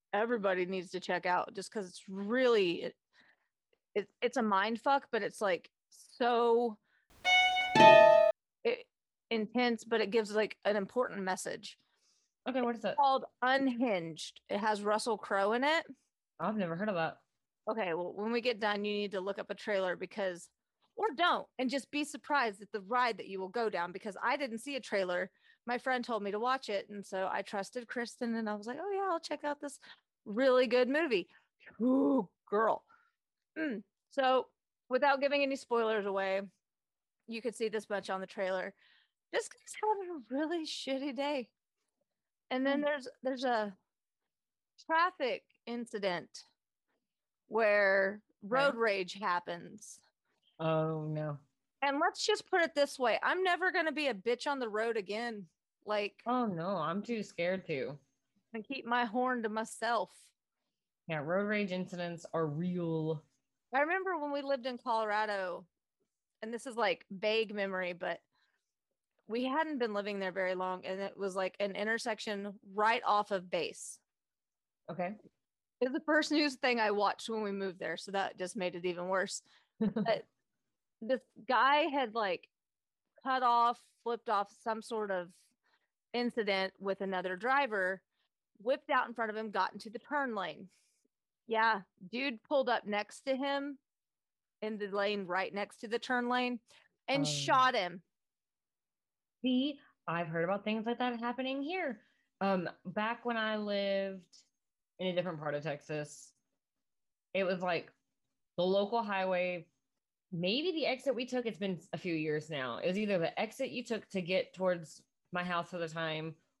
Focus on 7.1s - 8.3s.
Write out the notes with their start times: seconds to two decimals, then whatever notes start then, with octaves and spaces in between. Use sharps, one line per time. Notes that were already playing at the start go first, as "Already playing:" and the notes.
7.24 F#5
7.75 D#5 E5 A5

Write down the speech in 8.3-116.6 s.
it, intense, but it gives like an important message. Okay, what is that? Called Unhinged. It has Russell Crowe in it. I've never heard of that. Okay, well, when we get done, you need to look up a trailer because, or don't, and just be surprised at the ride that you will go down because I didn't see a trailer. My friend told me to watch it. And so I trusted Kristen and I was like, oh, yeah, I'll check out this really good movie. Ooh, girl. Mm. So, without giving any spoilers away, you could see this much on the trailer. This guy's having a really shitty day. And then Hmm. there's there's a traffic incident where road rage happens. Oh no. And let's just put it this way I'm never going to be a bitch on the road again. Like, Oh no, I'm too scared to. and keep my horn to myself. Yeah, road rage incidents are real. I remember when we lived in Colorado, and this is like vague memory, but we hadn't been living there very long. And it was like an intersection right off of base. Okay. It's the first news thing I watched when we moved there. So that just made it even worse. But this guy had like cut off, flipped off some sort of incident with another driver, whipped out in front of him, got into the turn lane. Yeah, dude pulled up next to him in the lane right next to the turn lane and Um, shot him. See, I've heard about things like that happening here. Um, back when I lived in a different part of Texas, it was like the local highway, maybe the exit we took, it's been a few years now. It was either the exit you took to get towards my house at the time